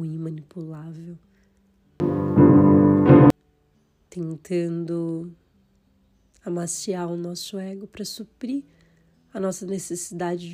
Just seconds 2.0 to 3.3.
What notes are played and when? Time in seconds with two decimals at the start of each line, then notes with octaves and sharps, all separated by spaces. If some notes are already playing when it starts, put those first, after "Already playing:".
Already playing: G2 D3 F3 B3
2.36 G2 D3 F3 B3
3.06 D3 F3 B3